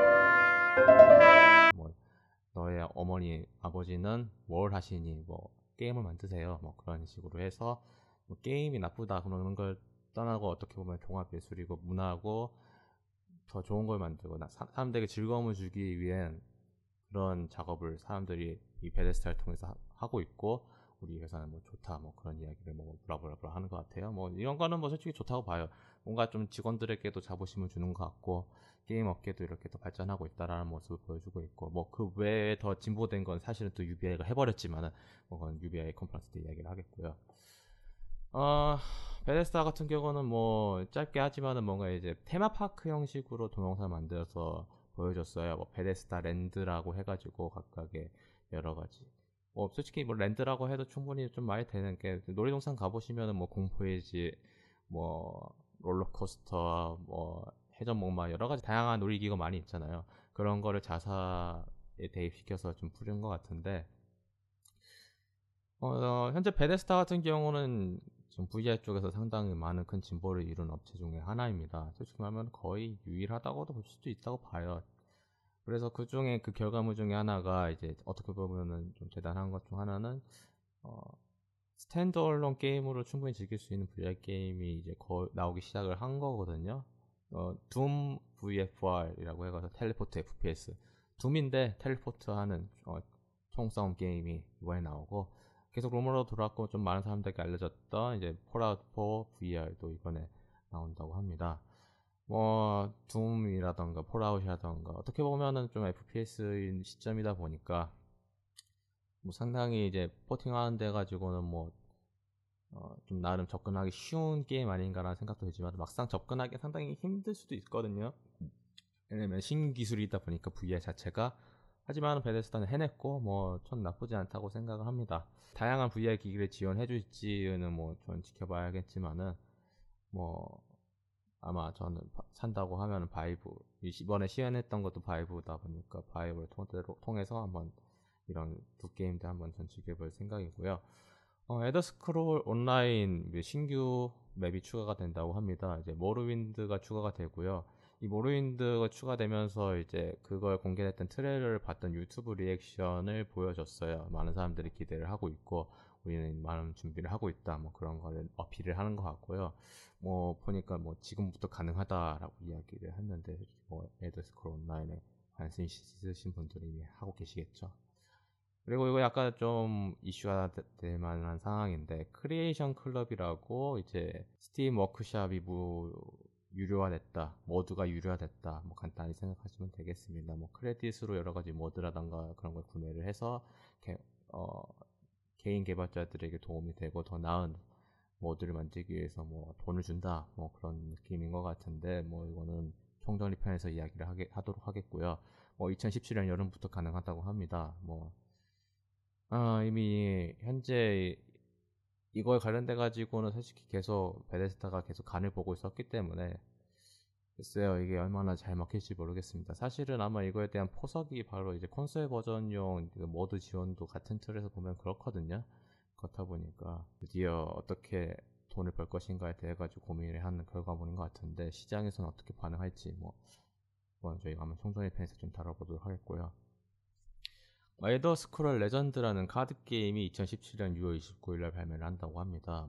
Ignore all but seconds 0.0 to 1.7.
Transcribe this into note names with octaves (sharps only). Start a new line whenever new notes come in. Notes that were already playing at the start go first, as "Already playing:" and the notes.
Already playing: F4 B4 D5
C5
E5
E5
D5
E4